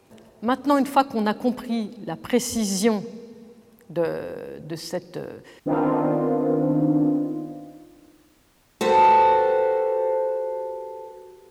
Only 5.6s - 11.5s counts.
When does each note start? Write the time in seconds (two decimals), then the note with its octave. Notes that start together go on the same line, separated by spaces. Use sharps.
5.66 D#3 B3 C4 D4 D#4 F4
8.81 F#4 G4 A4 B4 C5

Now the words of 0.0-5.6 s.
Maintenant, une fois qu'on a compris la précision de, cette,